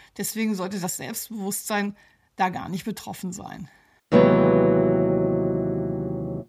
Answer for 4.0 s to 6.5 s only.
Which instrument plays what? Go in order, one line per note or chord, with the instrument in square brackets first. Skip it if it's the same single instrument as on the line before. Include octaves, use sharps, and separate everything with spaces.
[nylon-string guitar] D#2 C3 E3 F#3 G#3 B3